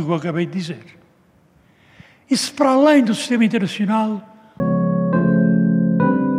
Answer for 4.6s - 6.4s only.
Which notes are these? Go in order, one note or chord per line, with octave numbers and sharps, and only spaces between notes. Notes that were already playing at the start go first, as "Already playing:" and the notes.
Already playing: C#3 F3 G#3 B3 C#5
C#3 F3 A3 C#4 C5
D3 G3 C4 B4